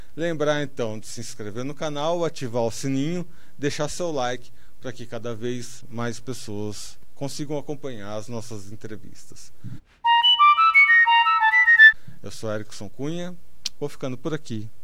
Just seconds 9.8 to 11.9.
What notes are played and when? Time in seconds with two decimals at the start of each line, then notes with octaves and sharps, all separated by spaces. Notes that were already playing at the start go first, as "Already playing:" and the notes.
10.05 A#5
10.23 F#7
10.39 D6
10.57 E6
10.75 C#7
10.88 A#6
11.06 A#5
11.26 E6
11.40 A5
11.52 B6
11.66 A#6
11.78 A6